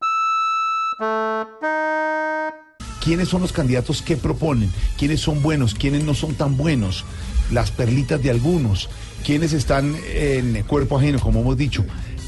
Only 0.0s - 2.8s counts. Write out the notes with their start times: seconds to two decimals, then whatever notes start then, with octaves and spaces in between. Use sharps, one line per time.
0.02 E6
1.00 A3
1.62 D#4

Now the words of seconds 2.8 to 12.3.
quiénes son los candidatos que proponen, quiénes son buenos, quiénes no son tan buenos, las perlitas de algunos, quiénes están en cuerpo ajeno, como hemos dicho.